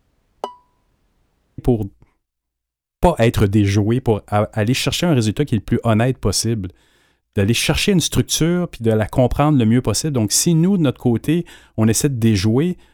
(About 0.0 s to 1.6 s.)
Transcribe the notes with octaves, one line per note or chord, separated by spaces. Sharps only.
B5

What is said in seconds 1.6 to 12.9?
pour pas être déjoué pour aller chercher un résultat qui est le plus honnête possible. D'aller chercher une structure puis de la comprendre le mieux possible. Donc, si nous, de notre côté, on essaie de déjouer,